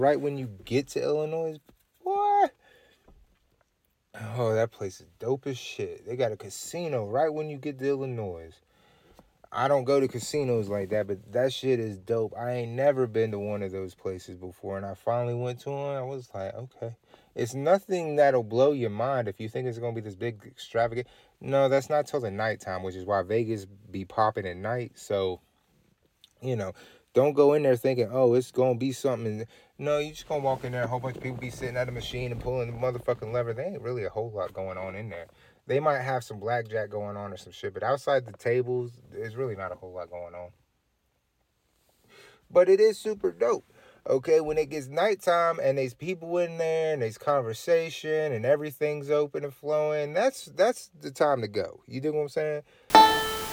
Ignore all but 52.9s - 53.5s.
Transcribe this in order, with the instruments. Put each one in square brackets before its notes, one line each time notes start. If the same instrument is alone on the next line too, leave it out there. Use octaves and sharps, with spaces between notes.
[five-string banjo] A4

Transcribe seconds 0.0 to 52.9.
Right when you get to Illinois, boy. Oh, that place is dope as shit. They got a casino right when you get to Illinois. I don't go to casinos like that, but that shit is dope. I ain't never been to one of those places before, and I finally went to one. I was like, okay, it's nothing that'll blow your mind if you think it's gonna be this big extravagant. No, that's not till the nighttime, which is why Vegas be popping at night. So, you know, don't go in there thinking, oh, it's gonna be something. No, you just gonna walk in there, a whole bunch of people be sitting at a machine and pulling the motherfucking lever. There ain't really a whole lot going on in there they might have some blackjack going on or some shit, but outside the tables, there's really not a whole lot going on. But it is super dope. Okay, when it gets nighttime and there's people in there and there's conversation and everything's open and flowing, that's that's the time to go. You dig what I'm saying?